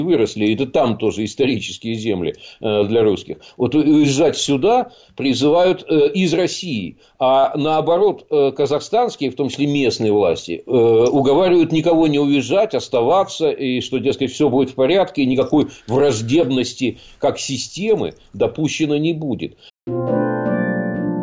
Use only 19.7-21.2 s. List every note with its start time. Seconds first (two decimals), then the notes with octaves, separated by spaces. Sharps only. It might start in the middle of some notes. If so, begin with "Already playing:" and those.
19.87 B2 C4 F4
20.07 A3 D4 F4 B4 C5 D5
20.45 F#3 G3 A#3 D5
20.94 F3 D4